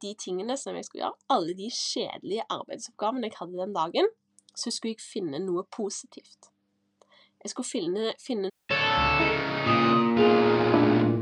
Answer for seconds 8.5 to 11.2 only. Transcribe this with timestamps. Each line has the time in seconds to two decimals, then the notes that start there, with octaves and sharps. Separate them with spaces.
8.71 D3 A4 C#5
8.97 C#2
9.20 C#3 D#4 E4
9.67 A#2 D#6
10.17 B1 F4 G#4
10.73 A3 D4 E4